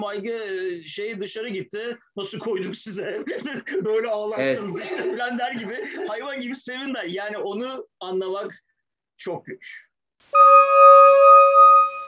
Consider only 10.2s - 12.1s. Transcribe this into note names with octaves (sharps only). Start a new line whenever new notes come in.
C#5 D#6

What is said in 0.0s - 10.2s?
maygı e, şey dışarı gitti. Nasıl koyduk size? Böyle ağlarsınız işte filan der gibi hayvan gibi sevinler. Yani onu anlamak çok güç.